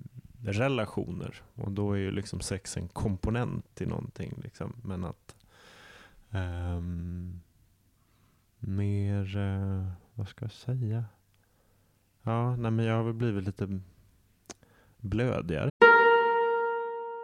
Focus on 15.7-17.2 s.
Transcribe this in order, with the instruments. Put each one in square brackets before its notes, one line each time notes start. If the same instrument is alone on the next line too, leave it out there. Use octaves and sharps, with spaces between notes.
[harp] A#4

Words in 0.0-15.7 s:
relationer. Och då är ju liksom sex en komponent i någonting. Liksom. Men att um, mer, uh, vad ska jag säga? Ja, nej men jag har väl blivit lite blödigare